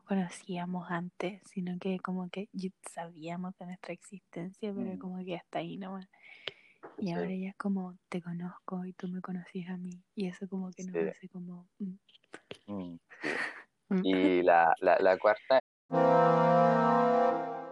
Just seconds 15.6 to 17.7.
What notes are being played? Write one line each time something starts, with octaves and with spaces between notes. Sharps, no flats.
E3 A#3 C4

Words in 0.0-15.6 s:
conocíamos antes, sino que como que sabíamos de nuestra existencia, pero Mm. como que hasta ahí nomás. Y Sí. ahora ya es como te conozco y tú me conocías a mí. Y eso como que nos Sí. hace como... mm, Mm. Y la, la, la cuarta